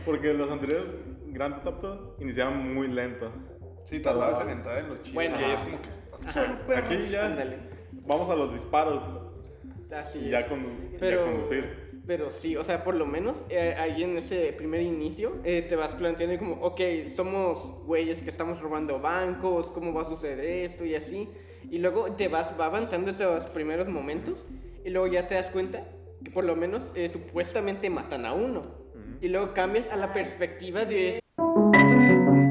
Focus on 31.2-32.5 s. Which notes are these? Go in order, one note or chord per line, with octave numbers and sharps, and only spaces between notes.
E4
G#3
C#3 B5 B6
B3
F#3
C#3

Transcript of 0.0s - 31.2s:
Porque los anteriores Grand Theft Auto iniciaban muy lento. Sí, tardabas en entrar en lo chido. Bueno. y ahí es como que. Ajá. Aquí ya Ándale. vamos a los disparos Así y es. ya, con, Pero, ya conducir. pero sí, o sea, por lo menos eh, ahí en ese primer inicio eh, te vas planteando como, ok, somos güeyes que estamos robando bancos, ¿cómo va a suceder esto y así? Y luego te vas va avanzando esos primeros momentos y luego ya te das cuenta que por lo menos eh, supuestamente matan a uno. Y luego cambias a la perspectiva de Sí.